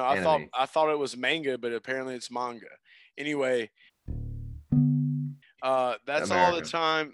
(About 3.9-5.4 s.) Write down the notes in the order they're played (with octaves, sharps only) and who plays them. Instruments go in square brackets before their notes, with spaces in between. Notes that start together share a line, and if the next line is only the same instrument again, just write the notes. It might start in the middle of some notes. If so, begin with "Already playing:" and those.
[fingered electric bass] D1
D3 B3